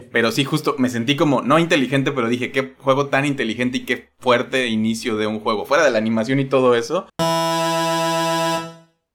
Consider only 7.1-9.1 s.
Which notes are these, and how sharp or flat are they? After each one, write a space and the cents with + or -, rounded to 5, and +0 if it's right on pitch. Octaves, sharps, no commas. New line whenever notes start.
E3 +0 E4 +0